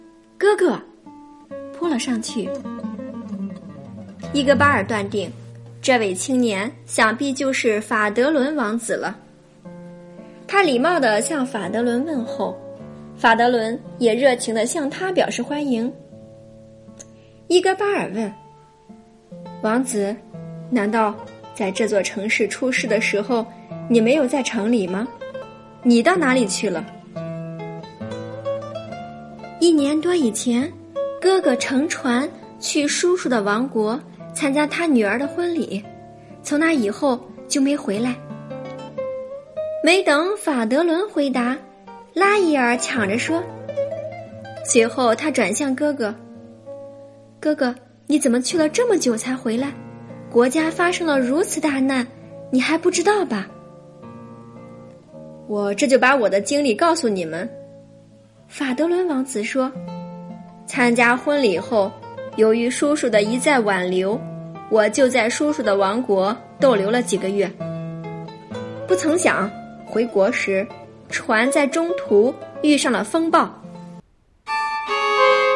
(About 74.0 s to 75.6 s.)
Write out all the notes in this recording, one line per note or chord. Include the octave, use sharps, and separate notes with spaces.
A5 D6
G#4 C#5
C5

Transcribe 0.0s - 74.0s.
：“哥哥！”扑了上去。伊戈巴尔断定，这位青年想必就是法德伦王子了。他礼貌的向法德伦问候，法德伦也热情的向他表示欢迎。伊戈巴尔问：“王子，难道在这座城市出事的时候，你没有在城里吗？你到哪里去了？”一年多以前，哥哥乘船去叔叔的王国参加他女儿的婚礼，从那以后就没回来。没等法德伦回答，拉伊尔抢着说。随后他转向哥哥。哥哥，你怎么去了这么久才回来？国家发生了如此大难，你还不知道吧？我这就把我的经历告诉你们。法德伦王子说：“参加婚礼后，由于叔叔的一再挽留，我就在叔叔的王国逗留了几个月。不曾想回国时，船在中途遇上了风暴，